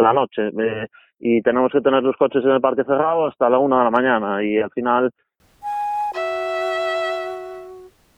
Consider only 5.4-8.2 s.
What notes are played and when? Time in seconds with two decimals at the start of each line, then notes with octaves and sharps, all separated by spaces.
5.63 G#5
6.14 F#4 E5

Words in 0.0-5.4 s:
la noche. Eh, y tenemos que tener los coches en el parque cerrado hasta la 1 de la mañana y al final